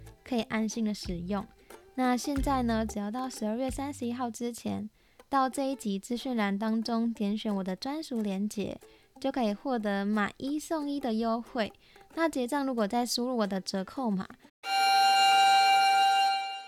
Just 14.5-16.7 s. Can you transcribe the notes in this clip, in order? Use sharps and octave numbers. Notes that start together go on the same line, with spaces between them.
G5 F6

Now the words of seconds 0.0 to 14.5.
可以安心的使用。那现在呢，只要到十二月三十一号之前，到这一集资讯栏当中点选我的专属链接，就可以获得买一送一的优惠。那结账如果再输入我的折扣码，